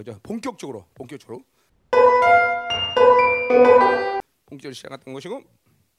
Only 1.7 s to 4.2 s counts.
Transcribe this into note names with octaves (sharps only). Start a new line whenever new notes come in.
B4
F5
F7
B4
D7
B3
B4
G4